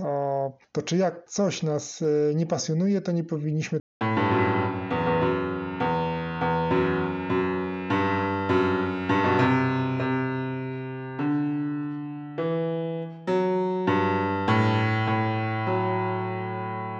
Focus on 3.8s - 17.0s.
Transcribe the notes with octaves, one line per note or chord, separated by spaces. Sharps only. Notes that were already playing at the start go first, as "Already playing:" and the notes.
A2
G2
F#2
E2
E2
F#2
E2
E2
F#2
F#2
G2
F#2
G2
B2
C3
C3
D3
E3
F#3
G2
A2
A2
F#3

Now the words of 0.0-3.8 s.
o to, czy jak coś nas e, nie pasjonuje, to nie powinniśmy